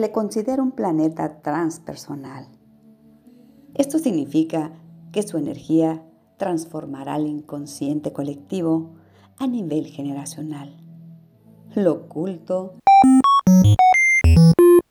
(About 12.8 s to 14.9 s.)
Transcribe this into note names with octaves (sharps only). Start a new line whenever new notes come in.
G5
C4
C#6
F#3
G#2
F#5
C7
E2
E3
F4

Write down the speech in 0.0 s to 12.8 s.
le considera un planeta transpersonal. Esto significa que su energía transformará el inconsciente colectivo a nivel generacional. Lo oculto